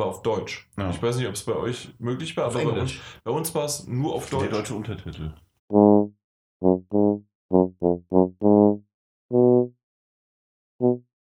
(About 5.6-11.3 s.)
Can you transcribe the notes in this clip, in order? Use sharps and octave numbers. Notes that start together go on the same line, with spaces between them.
G#2
F#2
G#2
F#2
F2
F#2
G#2
B2
B2